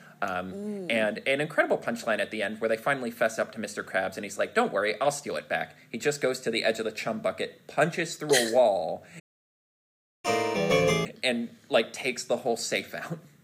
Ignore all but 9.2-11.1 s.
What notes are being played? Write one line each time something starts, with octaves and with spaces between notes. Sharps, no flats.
A2 A#3 D4 D#4 F4
E2 G3
A1 D2 F3 D5 C#6
A1 G#4 C6 D6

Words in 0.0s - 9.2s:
Um, and an incredible punchline at the end where they finally fess up to Mr. Krabs and he's like, Don't worry, I'll steal it back. He just goes to the edge of the chum bucket, punches through a wall,